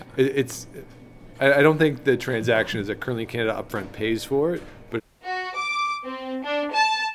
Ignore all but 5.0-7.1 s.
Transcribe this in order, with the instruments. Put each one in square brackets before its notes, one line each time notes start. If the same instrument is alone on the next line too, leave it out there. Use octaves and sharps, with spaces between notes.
[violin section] F#4
D6
C4
D4
A5